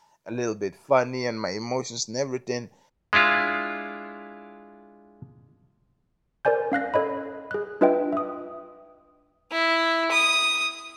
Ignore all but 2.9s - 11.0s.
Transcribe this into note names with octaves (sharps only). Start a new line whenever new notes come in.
G#3 D4 E4 F4
A#4 C5 D5 G#5 G6
C#4 F5 F#6 A#6
A4 C#5 D#5 B5
G#4 F#6
D4 F4 B4 D#5 E5 G5
E5 D#6
E4
D#6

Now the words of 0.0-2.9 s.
a little bit funny and my emotions and everything